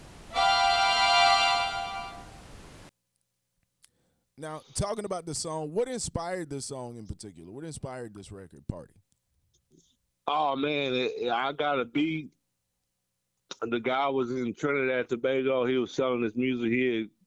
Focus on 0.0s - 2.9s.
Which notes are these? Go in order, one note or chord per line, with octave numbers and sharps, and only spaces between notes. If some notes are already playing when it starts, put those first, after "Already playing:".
E5 F5 G5 B5 D6 F6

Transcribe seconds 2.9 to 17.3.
Now talking about the song, what inspired this song in particular? What inspired this record, "Party"? Oh man, it, I got a beat. The guy was in Trinidad Tobago. He was selling his music. He had,